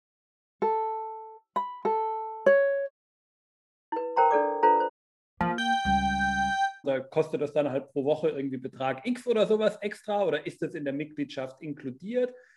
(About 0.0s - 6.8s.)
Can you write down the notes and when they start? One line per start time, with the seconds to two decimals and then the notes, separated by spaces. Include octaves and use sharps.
0.62 A4
1.56 B5
1.85 A4
2.46 C#5
3.92 E4 B4
4.16 A#4 C5 G5 A#5 C6
4.31 D4 A4 D5 D6
4.63 D4 F4 A4 B4 C5 A#5
4.76 B4 C5
5.41 F3 A#3
5.58 G5
5.85 C#2 G3